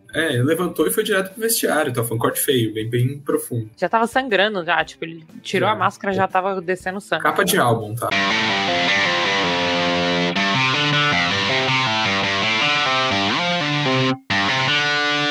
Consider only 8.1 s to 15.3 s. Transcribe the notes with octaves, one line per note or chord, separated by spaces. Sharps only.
G2
A2
G2
F2
G2
F2
G2
F2
G2
C3
D3
D3
F2
G2
C3
C3
A2
G2
G2
A2
D3
C3
G2
F3
D3
C3
G2
C3
D3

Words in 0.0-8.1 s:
Assim, é, ele levantou e foi direto pro vestiário, então foi um corte feio, bem, bem profundo. Já tava sangrando, já, tipo, ele tirou a máscara, já tava descendo sangue. Capa de álbum, tá?